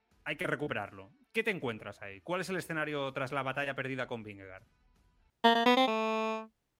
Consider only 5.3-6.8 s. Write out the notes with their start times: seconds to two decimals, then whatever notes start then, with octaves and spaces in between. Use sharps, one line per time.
5.44 A#3
5.55 A#3
5.66 B3
5.77 C4
5.88 A3